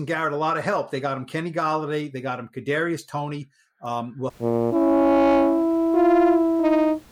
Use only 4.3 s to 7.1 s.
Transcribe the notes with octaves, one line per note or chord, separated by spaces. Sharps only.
A#2
C#4 E4
F4
D#4